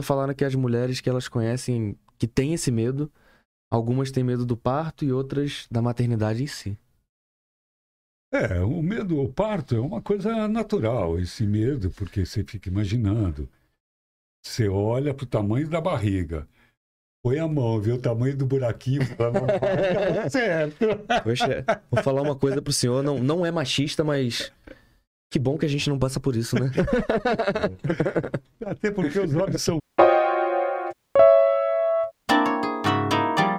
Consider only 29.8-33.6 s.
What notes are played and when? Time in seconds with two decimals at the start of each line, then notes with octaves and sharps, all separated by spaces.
29.98 F4 F#4 C5 C#5 D#5 G5
31.15 C#5 E5
32.29 A#3 C4 D4 E4 D5 A5
32.46 C#5
32.63 G#4
32.84 G#2 C#3 F#4 E5 B5
33.11 A#3 D#4 E4
33.37 F3 G3 G#4 D5